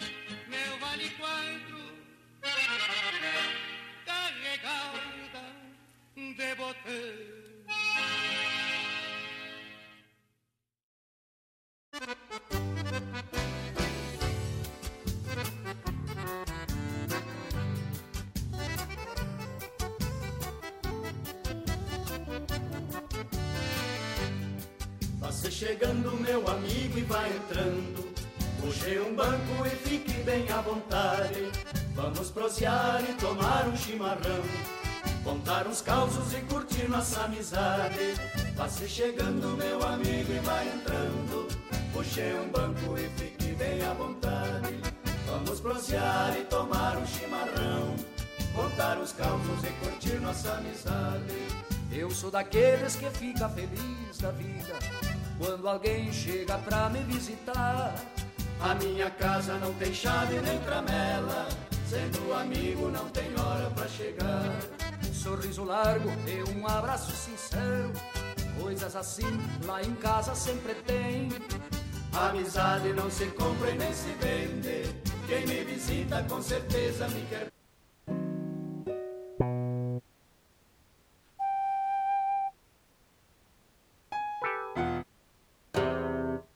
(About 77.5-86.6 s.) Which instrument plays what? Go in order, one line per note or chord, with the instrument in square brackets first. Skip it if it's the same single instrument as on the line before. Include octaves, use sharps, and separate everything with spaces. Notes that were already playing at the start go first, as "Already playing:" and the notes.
[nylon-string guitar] D#3 F#3 C4
F#4 D5 D#5
[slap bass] B2
[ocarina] G5
[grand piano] G#5
[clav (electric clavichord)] G4 A4 B4
[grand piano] E1 F4 F#5
[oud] E2 C3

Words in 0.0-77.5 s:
Meu vale quatro carregada de. Passe chegando, meu amigo, e vai entrando. Puxe um banco e fique bem à vontade. Vamos prosear e tomar um chimarrão. Contar uns causos e curtir nossa amizade. Passe chegando, meu amigo, e vai entrando. Puxe um banco e fique bem à vontade. Vamos prosear e tomar um chimarrão. Contar os causos e curtir nossa amizade. Eu sou daqueles que fica feliz da vida quando alguém chega pra me visitar. A minha casa não tem chave nem tramela, sendo amigo não tem hora pra chegar. Sorriso largo e um abraço sincero, coisas assim lá em casa sempre tem. Amizade não se compra e nem se vende, quem me visita com certeza me quer